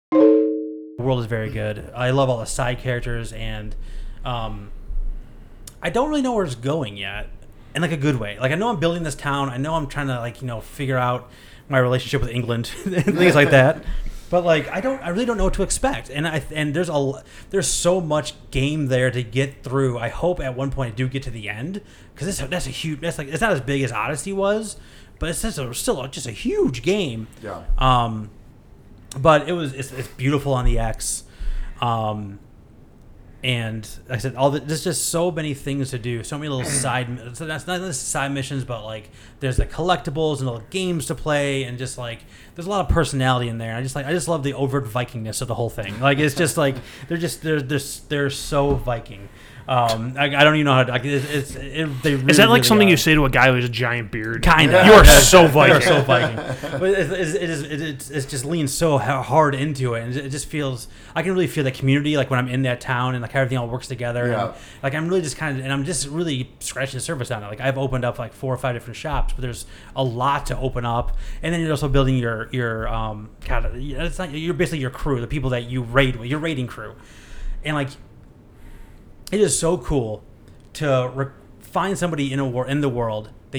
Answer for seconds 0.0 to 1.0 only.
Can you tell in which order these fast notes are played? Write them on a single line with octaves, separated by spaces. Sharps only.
D#4 C5 C#5 A4